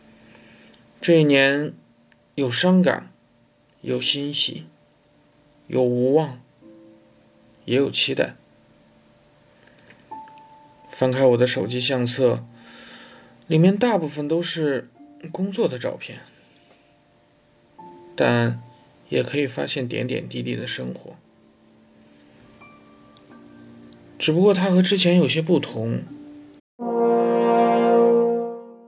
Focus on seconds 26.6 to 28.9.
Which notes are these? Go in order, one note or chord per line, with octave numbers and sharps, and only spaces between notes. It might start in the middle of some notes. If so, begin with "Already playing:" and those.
F3 G3 A#3